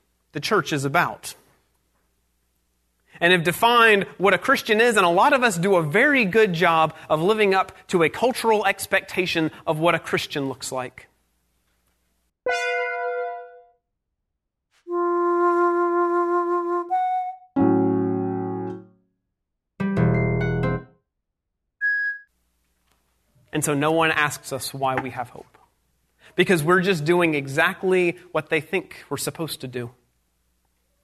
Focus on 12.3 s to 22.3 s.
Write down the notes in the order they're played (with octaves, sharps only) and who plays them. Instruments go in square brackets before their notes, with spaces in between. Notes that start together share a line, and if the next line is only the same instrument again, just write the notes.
[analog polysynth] B4 F5
[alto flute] F4
F#5
[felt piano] A2 F#3 C#4
[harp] G3
E1
C7
F#5
C4
[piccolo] G#6